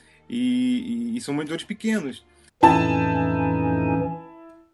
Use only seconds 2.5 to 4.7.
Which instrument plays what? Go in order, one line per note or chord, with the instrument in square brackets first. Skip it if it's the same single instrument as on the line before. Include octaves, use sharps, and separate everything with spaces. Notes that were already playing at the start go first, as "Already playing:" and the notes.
[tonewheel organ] F2 A2 D#4 [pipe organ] E3 C#4 [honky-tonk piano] E4 A5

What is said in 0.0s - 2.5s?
E, e- e são monitores pequenos.